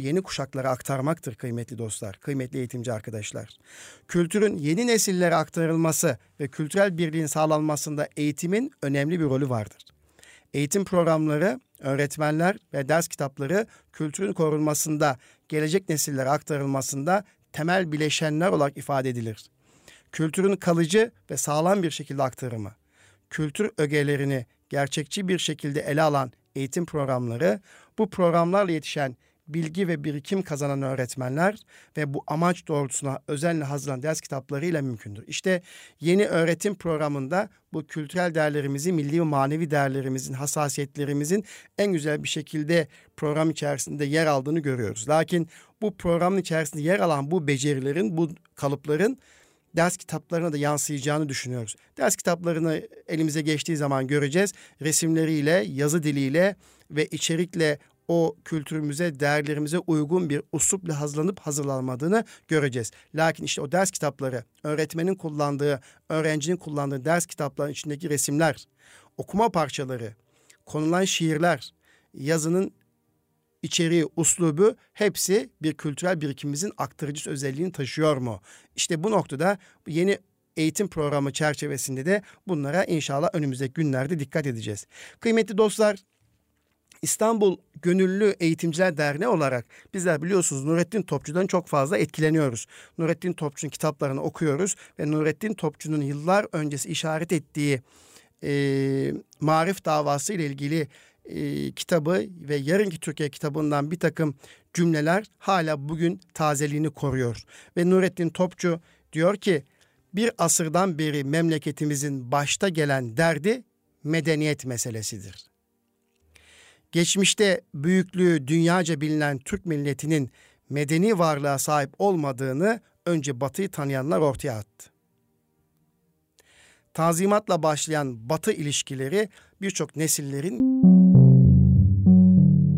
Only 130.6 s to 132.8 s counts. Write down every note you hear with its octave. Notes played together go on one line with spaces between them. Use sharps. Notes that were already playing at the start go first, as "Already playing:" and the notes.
Already playing: C4
F#3
C3
E2
G2
F#3
D3